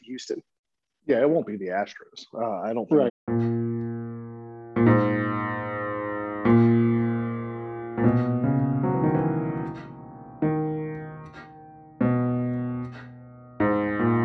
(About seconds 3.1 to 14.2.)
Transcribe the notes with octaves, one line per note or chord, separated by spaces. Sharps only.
A#2
A#2
G#2
A#2
A#2
B2
C#3
F#3
E3
D#3
E3
D#3
B2
G#2
A#2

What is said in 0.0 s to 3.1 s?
to Houston. Yeah, it won't be the Astros. Uh, I don't think right.